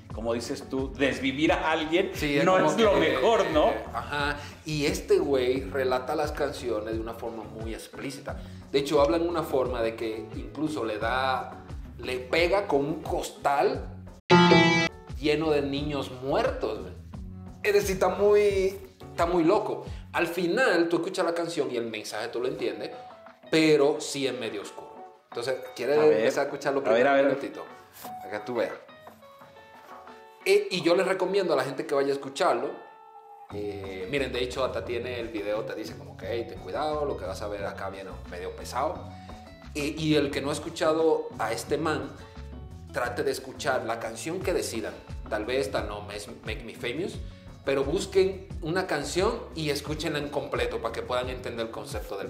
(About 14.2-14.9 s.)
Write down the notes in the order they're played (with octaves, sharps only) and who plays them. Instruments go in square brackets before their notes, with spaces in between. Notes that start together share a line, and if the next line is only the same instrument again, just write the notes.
[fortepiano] F3 [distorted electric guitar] E4
[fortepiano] E3 [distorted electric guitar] E4